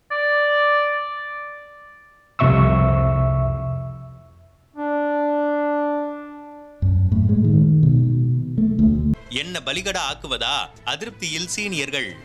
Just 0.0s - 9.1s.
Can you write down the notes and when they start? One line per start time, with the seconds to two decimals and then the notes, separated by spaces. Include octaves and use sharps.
0.11 D5
2.39 C2 F2 C3 E5 C#6 E6
4.76 D4
6.82 F#2
7.12 A2
7.29 G#3
7.44 D#3
7.83 B2
8.58 A3
8.79 D2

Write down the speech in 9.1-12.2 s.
என்ன பலிகடா ஆக்குவதா? அதிருப்தியில் சீனியர்கள்.